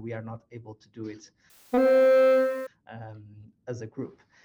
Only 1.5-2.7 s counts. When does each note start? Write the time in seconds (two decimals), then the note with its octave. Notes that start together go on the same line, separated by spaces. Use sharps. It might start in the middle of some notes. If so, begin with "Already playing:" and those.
1.73 B3
1.78 C4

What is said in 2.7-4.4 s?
um, as a group.